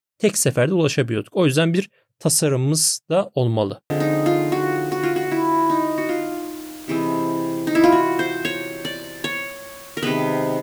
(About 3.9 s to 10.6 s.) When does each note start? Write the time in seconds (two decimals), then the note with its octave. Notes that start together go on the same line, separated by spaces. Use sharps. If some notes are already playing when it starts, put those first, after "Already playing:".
Already playing: D3 F3 G#3 C4
4.00 D#4
4.26 F4
4.52 F#4
4.92 F#4
5.03 F4
5.16 F#4
5.31 E4
5.70 D#4
5.98 F#4
6.09 F4
6.88 C3 E3 G#3 C4
7.67 D#4
7.75 E4
7.84 F4
7.92 F#4
8.19 C5
8.45 C#5
8.85 D5
9.24 C#5
9.97 A#4
10.02 C3 D#3 G#3 B3 B4